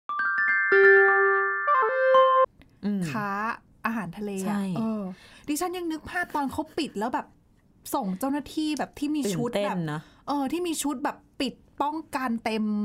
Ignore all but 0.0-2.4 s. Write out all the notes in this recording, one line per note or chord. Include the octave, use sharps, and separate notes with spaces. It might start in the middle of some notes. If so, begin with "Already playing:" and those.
D6
G6
F6
A6
G6 C7
G4 F6 A6
F6 A6
F6
D6
D5
C5
A4
C5
C6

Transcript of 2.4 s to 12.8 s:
อืมค้าอาหารทะเลใช่อะเออดิฉันยังนึกภาพตอนเขาปิดแล้วแบบส่งเจ้าหน้าที่แบบที่มีตื่นชุดเต้แบนบนะเออ ที่มีชุดแบบปิดป้องกันเต็ม